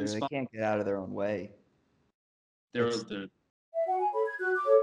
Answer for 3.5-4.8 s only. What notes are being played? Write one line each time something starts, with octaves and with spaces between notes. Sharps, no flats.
E5
F#4 F#5
G#5
A4 C#5 B5
G#6
F#4 F#6
D6
A4 C#5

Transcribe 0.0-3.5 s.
They can't get out of their own way. They're, they're